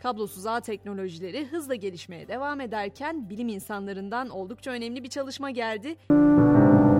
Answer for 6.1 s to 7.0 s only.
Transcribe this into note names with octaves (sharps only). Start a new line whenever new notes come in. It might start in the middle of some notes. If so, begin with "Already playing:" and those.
Already playing: D3 F3 D4
B2 D3
G#2 C3
G2 B2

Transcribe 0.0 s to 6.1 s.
Kablosuz ağ teknolojileri hızla gelişmeye devam ederken bilim insanlarından oldukça önemli bir çalışma geldi.